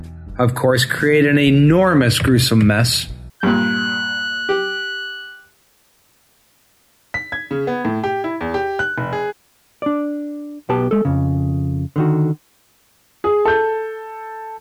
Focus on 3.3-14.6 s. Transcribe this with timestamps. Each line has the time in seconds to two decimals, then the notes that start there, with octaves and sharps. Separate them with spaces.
3.43 G2 A#2 F#6
4.49 G4
7.14 B6
7.32 G#6
7.51 C#3
7.67 B3
7.85 A2
8.04 G4
8.24 E4
8.41 E2
8.54 G4
8.79 F#6
8.98 F1
9.13 G#4
9.82 D4 D5
10.69 B1 B2 B3 G4 A5
10.91 G#3 A4
11.05 F2 C#3
11.96 D3 D#3 F#4
13.24 G#4
13.45 A4 G6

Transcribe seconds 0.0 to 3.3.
of course, create an enormous, gruesome mess.